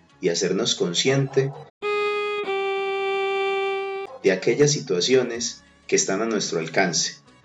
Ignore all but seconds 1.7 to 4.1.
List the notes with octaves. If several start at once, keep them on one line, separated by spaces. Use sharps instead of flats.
G#4
G4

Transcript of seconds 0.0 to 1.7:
y hacernos consciente